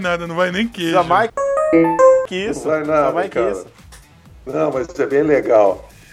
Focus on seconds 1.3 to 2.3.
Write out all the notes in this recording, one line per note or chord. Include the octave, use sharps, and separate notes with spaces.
C#5
D#5
E3
A5
C5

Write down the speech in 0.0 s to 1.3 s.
nada, não vai nem queijo. Precisa mais